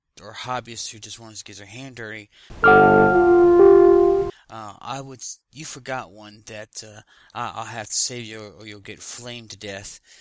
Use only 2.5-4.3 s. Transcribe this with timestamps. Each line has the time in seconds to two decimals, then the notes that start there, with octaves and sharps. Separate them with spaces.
2.64 G1 A4 F#5 D6 F6
3.12 F4
3.59 G4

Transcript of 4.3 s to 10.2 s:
uh, I would. You forgot one that uh, I, I'll have to save you, or you'll get flamed to death.